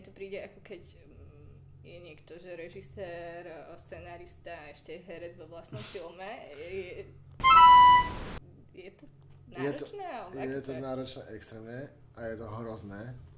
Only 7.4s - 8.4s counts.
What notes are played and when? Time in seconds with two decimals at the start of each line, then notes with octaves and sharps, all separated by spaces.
7.44 C6
7.50 E6
7.56 B5